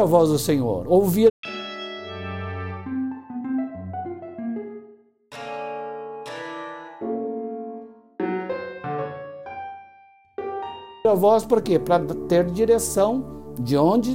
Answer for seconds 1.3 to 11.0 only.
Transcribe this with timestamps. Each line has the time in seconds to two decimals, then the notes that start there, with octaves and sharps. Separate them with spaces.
1.45 G#3 D4 F#4 E5
1.97 F#2 G4 A4
2.86 C4
3.11 A5
3.30 B3
3.44 C4
3.58 E5
3.75 F#2
3.93 F#5
4.06 F4
4.22 E5
4.38 A#3
4.56 G#4
5.32 D3 A3 A#3 C#4
6.26 D#3 E3 D4 E4
7.01 A3 A#3 C#4 F4
8.20 F#3
8.49 C5
8.84 D3
8.99 C#5
9.46 G5
10.38 G4
10.62 A#5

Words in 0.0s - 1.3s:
a voz do Senhor. Ouvir